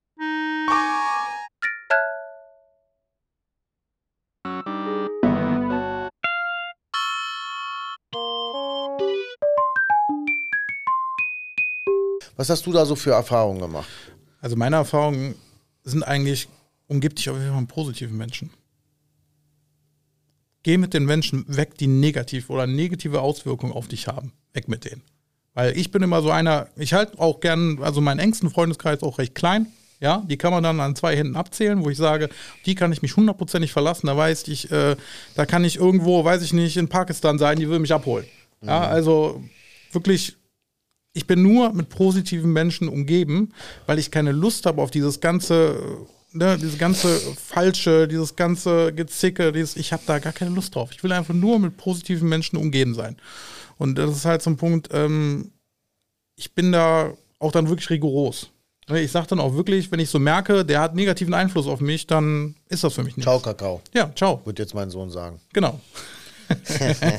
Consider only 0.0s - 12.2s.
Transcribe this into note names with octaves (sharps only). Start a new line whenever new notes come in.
D#4
G#5 A#5 C#6 D6
F6 A6 A#6 D7
C#5 E5 A5 F6 F#6 G#6
F#3 C#4 E6
G3 D4 D#4
G#4
G1 D#3 E3 A#3 B3 A4
F#4 C#5 A5
F5
C#6 E6 F6 A6 G7
A#3 C6
C#4
G4 B4
D5
C6
G6
G#5
D4
D7
G#6
C#7
C6
D#7
D#7
G4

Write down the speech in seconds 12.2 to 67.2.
Was hast du da so für Erfahrungen gemacht? Also meine Erfahrungen sind eigentlich, umgib dich auf jeden Fall mit positiven Menschen. Geh mit den Menschen weg, die negativ oder negative Auswirkungen auf dich haben. Weg mit denen. Weil ich bin immer so einer, ich halte auch gern, also meinen engsten Freundeskreis auch recht klein. Ja, die kann man dann an zwei Händen abzählen, wo ich sage, die kann ich mich hundertprozentig verlassen. Da weiß ich, äh, da kann ich irgendwo, weiß ich nicht, in Pakistan sein, die will mich abholen. Mhm. Ja, also wirklich, ich bin nur mit positiven Menschen umgeben, weil ich keine Lust habe auf dieses ganze, ne, diese ganze falsche, dieses ganze Gezicke, dieses, ich habe da gar keine Lust drauf. Ich will einfach nur mit positiven Menschen umgeben sein. Und das ist halt so ein Punkt, ähm, ich bin da auch dann wirklich rigoros. Ne, ich sage dann auch wirklich, wenn ich so merke, der hat negativen Einfluss auf mich, dann ist das für mich nicht. Ciao, Kakao. Ja, ciao. Würde jetzt mein Sohn sagen. Genau.